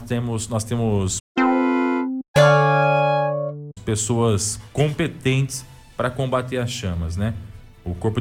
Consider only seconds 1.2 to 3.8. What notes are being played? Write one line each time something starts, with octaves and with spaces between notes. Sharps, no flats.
C4 F4 A4 B4
D3 C#5 D5 F5 G#5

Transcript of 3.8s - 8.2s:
pessoas competentes para combater as chamas, né? O corpo